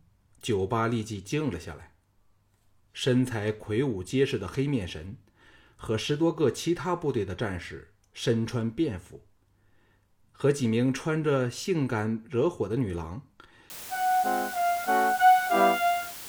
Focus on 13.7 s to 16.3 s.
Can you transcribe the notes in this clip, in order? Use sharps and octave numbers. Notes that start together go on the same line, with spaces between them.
F#5
G#3 C4 F4 F#5
F5
A3 C#4 F#4 F#5
F#5
G3 B3 E4 G4 F5